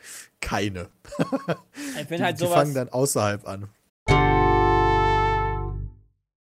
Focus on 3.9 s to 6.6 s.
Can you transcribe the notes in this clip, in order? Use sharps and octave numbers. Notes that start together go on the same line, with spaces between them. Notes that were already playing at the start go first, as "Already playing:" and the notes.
G1 B2 D3 F4 G4 A4 F#5